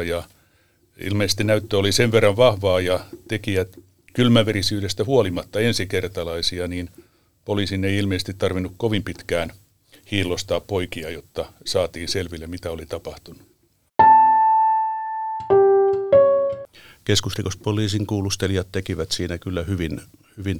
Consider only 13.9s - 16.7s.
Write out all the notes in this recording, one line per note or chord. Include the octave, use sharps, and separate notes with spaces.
A5
G4
C#5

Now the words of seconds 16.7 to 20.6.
Keskusrikospoliisin kuulustelijat tekivät siinä kyllä hyvin, hyvin